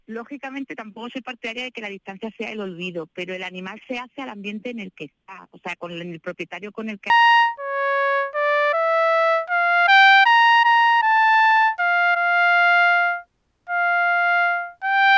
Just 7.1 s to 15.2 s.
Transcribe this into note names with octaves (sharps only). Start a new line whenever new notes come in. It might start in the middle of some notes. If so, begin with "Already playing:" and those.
Already playing: A#5
C#5
D5
E5
F5
G5
A#5
A#5
A5
F5
F5
F5
G5